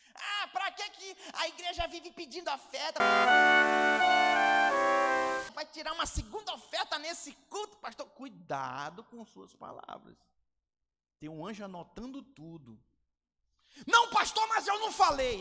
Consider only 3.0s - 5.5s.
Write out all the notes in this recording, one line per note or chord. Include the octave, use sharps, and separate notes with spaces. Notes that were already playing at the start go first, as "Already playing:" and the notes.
Already playing: G#3 B3 G4 F5
A3 D4 F#4 F#5
F#5
A3 D4 F4 F#5
G5
C4 E4 G4 C#5
C5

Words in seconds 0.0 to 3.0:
Ah, para que, que a igreja vive pedindo oferta?